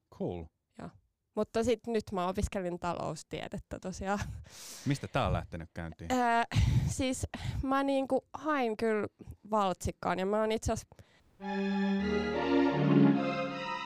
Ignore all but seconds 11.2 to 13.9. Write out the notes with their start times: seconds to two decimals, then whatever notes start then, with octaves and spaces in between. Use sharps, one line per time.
11.38 G3 G#5 A6
11.97 D#2 G#4 F6 B6
12.30 C#4 F4 A#4 D5 A5 A#5
12.69 D3 F#3 G#3 C#4 F4
13.13 C5 F5 D#6 E6
13.48 A#5 B5 D#6 E6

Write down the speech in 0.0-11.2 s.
Cool. Mutta sitten nyt mä opiskelin taloustiedettä tosiaan. Mistä tää on lähtenyt käyntiin? Öö, siis mä niinku hain kyllä valtsikkaan ja mä oon itse